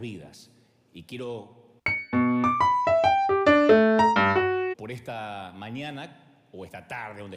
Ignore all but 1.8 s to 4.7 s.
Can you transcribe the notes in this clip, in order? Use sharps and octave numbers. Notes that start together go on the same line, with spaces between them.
C#7
B2
D6
B5
E5
G5
G4
D4
A3
A#5
G2
F#4